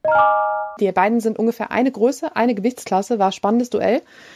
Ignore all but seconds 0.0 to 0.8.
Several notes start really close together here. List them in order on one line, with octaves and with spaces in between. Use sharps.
D#5 A#5 F6 G#5 D6